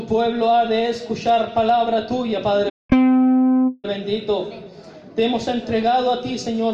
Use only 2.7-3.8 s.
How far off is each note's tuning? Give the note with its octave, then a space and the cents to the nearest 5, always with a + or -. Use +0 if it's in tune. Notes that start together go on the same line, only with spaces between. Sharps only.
C4 -30